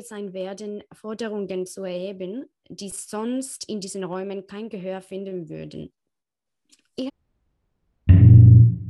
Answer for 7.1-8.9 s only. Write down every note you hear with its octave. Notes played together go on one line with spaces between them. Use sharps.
F#2 A#2 F3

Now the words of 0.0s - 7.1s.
sein werden, Forderungen zu erheben, die sonst in diesen Räumen kein Gehör finden würden. Ich